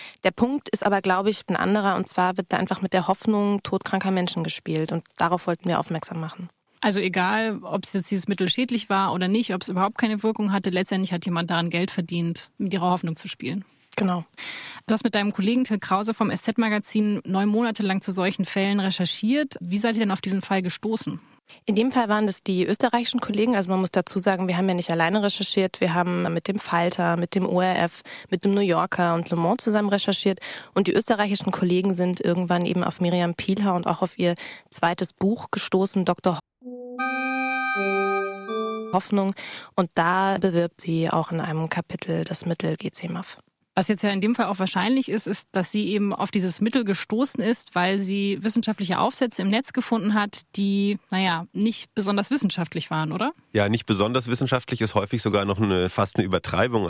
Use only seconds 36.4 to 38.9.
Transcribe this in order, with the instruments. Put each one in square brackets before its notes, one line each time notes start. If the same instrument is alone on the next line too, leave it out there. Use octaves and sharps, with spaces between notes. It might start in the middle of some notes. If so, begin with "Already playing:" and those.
[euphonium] B3
[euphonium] C4 [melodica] G5 D#6
[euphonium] G3
[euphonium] A3 [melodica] D6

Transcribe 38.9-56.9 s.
Hoffnung. Und da bewirbt sie auch in einem Kapitel das Mittel GCMAF. Was jetzt ja in dem Fall auch wahrscheinlich ist, ist, dass sie eben auf dieses Mittel gestoßen ist, weil sie wissenschaftliche Aufsätze im Netz gefunden hat, die, naja, nicht besonders wissenschaftlich waren, oder? Ja, nicht besonders wissenschaftlich ist häufig sogar noch eine, fast eine Übertreibung.